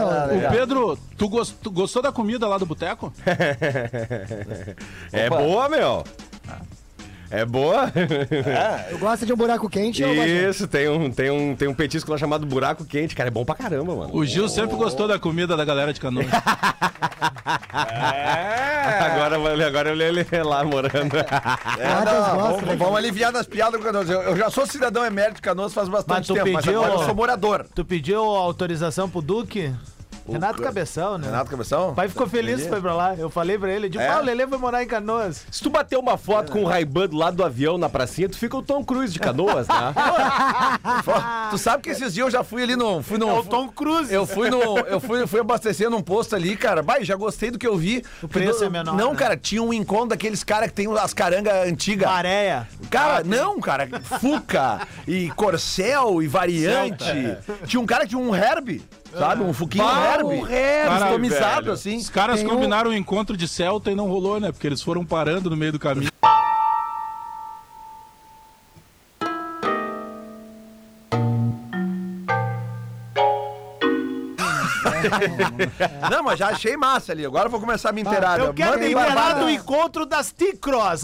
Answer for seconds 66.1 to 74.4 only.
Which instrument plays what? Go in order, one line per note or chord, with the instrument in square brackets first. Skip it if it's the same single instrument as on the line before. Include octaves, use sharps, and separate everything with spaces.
[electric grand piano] A5 A#5 D6 E6
[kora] E4 [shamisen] F4 G#4
[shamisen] D#3 B3 [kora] A3 G4 D#5
[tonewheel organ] A#2 [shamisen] D#3 D4 F#4
[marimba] F#3 F4
A#2 B4 C5 G5 A5 G6
G#4 C#5 D5 F#5 G#5 A#5
C4 C#4 D#4 F#4 A#4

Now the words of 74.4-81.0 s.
né? Não, mas já achei massa ali. Agora eu vou começar a me inteirar. Eu quero me aí, do encontro das T-Cross.